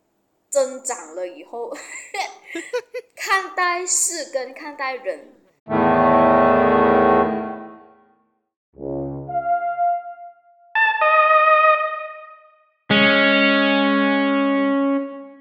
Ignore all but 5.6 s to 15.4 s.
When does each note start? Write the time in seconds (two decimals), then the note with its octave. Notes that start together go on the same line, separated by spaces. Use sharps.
5.69 E2 A2 D#3 A3
8.76 C#2
9.29 F5
10.75 A5
11.01 D#5
12.91 G#3 C#4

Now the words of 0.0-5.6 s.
增长了以后，看待事跟看待人